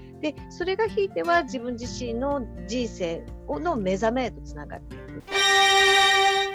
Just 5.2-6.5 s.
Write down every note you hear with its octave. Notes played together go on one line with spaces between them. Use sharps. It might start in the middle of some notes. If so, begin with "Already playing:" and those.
G4 G5 A#6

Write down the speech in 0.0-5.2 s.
でそれがひいては自分自身の人生の目覚めへとつながっていく。